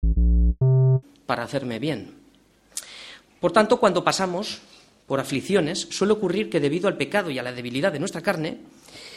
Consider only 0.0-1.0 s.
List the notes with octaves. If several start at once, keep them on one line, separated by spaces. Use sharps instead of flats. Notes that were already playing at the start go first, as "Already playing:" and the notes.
A1
A#1
C3